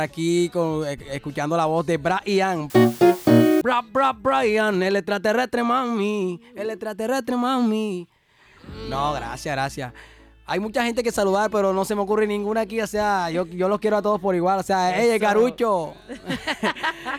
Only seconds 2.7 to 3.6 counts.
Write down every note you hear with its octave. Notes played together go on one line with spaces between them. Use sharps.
A#2 D#4 F#4
F#3 F4 G#4
A#2 D#4 F#4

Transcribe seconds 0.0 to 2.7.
aquí con- eh, escuchando la voz de Brian.